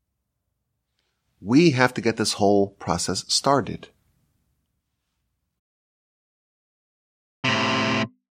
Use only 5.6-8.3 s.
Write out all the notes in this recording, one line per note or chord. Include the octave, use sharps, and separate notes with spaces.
A2 C3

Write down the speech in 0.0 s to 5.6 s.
We have to get this whole process started.